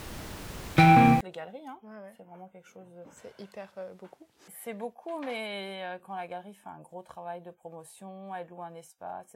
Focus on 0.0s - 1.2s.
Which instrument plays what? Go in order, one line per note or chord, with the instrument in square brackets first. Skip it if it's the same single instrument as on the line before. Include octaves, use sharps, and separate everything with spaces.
[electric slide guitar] E3 [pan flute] G5
[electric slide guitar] C3 A#3